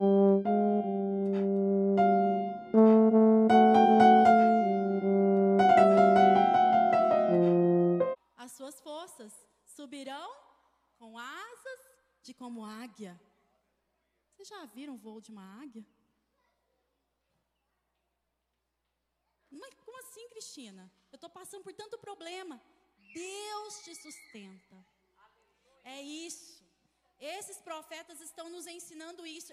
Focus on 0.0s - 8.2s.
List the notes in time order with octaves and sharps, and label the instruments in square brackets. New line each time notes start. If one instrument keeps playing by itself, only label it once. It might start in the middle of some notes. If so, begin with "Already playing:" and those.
Already playing: [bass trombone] G3 [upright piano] G5
[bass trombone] G#3 [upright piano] F5
[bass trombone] G3
[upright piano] F5
[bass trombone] A3
A3
[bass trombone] A3 [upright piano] F#5
[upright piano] G5
[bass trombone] A3
[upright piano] F#5
[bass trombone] A3 [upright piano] F5
[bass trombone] G3
G3
[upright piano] F#5
F5
[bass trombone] G3 [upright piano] E5
[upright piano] F5
F#5
G5
F#5
F5
E5
D#5
[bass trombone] F3
[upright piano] C5